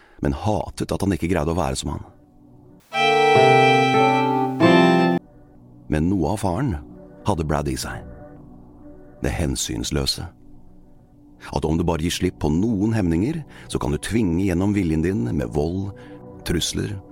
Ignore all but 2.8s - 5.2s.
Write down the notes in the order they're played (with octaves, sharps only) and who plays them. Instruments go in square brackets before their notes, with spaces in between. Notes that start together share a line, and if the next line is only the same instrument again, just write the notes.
[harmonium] D3 A#3 [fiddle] E5 G5
[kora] C3
[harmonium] C#4 D4 G4 [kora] A4
[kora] E3 F3 [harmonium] G3 [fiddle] C4 A5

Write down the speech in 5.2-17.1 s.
Men noe av faren hadde Brad i seg. Det hensynsløse. At om du bare gir slipp på noen hemninger, så kan du tvinge gjennom viljen din med vold, trusler